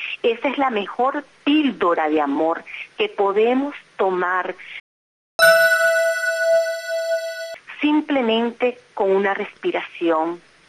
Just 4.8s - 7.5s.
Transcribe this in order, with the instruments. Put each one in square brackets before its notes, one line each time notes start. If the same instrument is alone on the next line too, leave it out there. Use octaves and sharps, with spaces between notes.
[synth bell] E5 F#6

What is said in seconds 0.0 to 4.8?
Esa es la mejor píldora de amor que podemos tomar